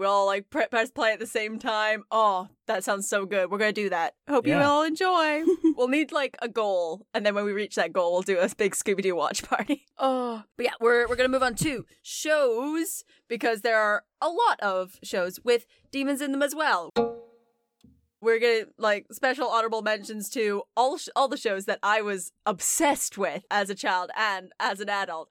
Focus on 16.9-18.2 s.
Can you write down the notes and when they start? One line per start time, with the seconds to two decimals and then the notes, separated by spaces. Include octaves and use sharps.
16.96 A#3 C#4 A#4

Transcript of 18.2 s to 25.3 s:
We're gonna like special honorable mentions to all sh- all the shows that I was obsessed with as a child and as an adult.